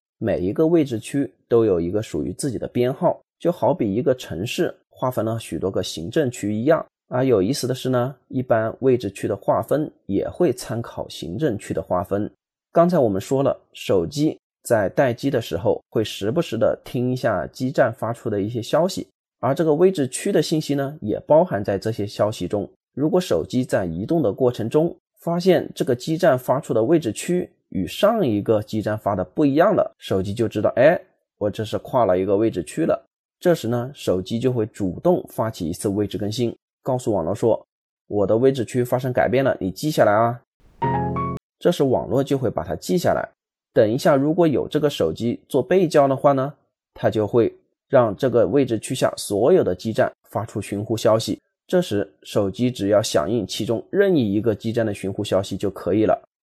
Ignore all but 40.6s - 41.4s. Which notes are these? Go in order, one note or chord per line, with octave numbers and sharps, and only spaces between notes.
F2 C3 F3 G#3 A#5
G#5
C#6